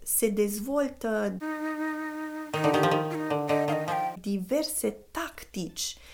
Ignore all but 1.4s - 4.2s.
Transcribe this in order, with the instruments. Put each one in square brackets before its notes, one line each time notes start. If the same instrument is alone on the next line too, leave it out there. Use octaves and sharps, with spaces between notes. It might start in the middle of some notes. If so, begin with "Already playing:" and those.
Already playing: [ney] D#4
[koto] D#3 [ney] D#4
[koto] D3
[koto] D#3 [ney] G4
[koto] F3
D#3
[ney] F4
D#4
[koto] D3
[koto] D3 [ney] D#5
[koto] D#3 [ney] F5
[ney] D#5
[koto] F3 [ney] G5 A5